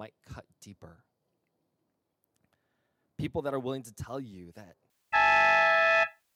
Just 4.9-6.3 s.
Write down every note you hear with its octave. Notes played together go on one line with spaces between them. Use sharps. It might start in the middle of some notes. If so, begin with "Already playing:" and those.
E5 G#5 A5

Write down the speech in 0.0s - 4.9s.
might cut deeper people that are willing to tell you that,